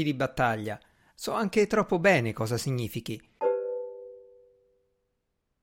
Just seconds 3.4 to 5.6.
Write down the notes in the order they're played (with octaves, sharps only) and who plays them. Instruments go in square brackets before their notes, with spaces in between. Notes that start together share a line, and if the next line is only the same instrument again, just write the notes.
[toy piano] G4 B4 C5 D5 A5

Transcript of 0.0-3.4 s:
di battaglia. So anche troppo bene cosa significhi.